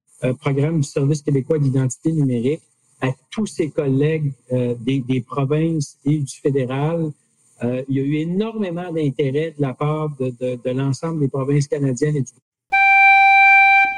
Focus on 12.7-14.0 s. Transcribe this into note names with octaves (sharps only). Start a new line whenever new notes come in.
G5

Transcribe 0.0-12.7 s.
euh, programme du Service québécois d'identité numérique à tous ses collègues des, provinces et du fédéral. Il y a eu énormément d'intérêt de la part de, l'ensemble des provinces canadiennes et du